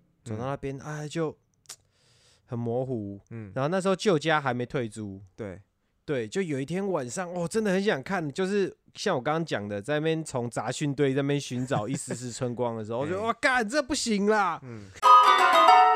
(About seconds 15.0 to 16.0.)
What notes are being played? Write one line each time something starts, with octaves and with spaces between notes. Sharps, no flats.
G#4 C5 B5 D#6
F#4 B4 A#5 D6
F4 F#4 C#5
E4 C6 D#6
A4 F#5 A#5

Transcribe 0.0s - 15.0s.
转到那边，哎，就很模糊。嗯，然后那时候旧家还没退租，对，对，就有一天晚上，我真的很想看，就是像我刚刚讲的，在那边从杂讯堆在那边寻找一丝丝春光的时候， 我就哇，干，这不行啦，嗯，